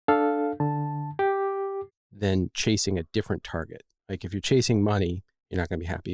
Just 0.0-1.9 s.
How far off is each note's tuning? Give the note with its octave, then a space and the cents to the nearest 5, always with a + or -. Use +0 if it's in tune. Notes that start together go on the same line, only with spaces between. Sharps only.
D4 +10 A4 -5 F5 +0
D3 +0 A5 +0
G4 +0 D6 +0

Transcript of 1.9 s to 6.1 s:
than chasing a different target. Like, if you're chasing money, you're not going to be happy.